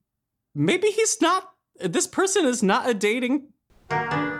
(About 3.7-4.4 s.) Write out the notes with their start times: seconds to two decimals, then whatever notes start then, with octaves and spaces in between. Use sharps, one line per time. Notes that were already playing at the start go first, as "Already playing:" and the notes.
3.90 A#3 F#4 A#4
4.10 D4 G#4 B4